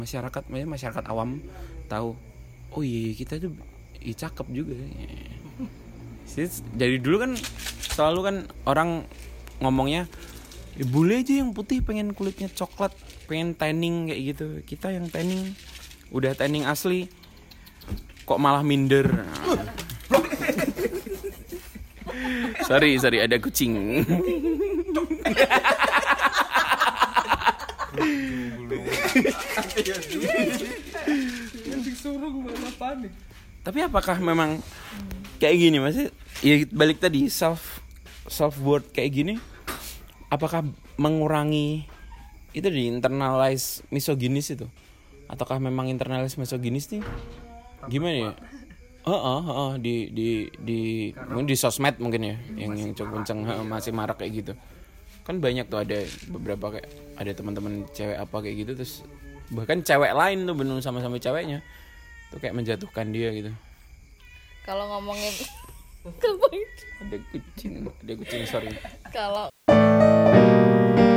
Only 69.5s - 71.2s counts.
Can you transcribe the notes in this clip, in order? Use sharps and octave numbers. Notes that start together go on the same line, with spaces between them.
A2 E3 A3 D5
D#5
D5
B2 G3 A#3 D#5
G3 A#3